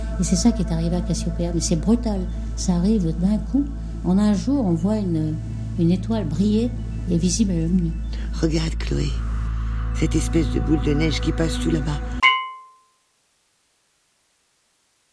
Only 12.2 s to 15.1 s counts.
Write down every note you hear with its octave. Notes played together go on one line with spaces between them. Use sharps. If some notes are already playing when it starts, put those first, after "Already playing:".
C6 C7 C#7 F#7